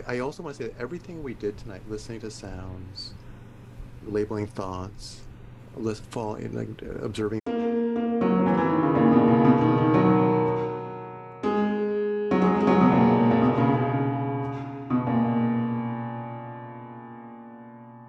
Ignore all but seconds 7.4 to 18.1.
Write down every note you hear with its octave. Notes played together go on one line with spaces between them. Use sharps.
A#3
A#3
F#3
F#3
E3
E3
D#3
C#3
A#2
B2
C#3
B2
D#3
D#3
F#3
G#3
F#3
G#3
G#3
F#3
B2
A#2
A#2
B2
C#3
C#3
B2
A#2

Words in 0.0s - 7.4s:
I also want to say that everything we did tonight, listening to sounds, labeling thoughts, list, fall, like, observing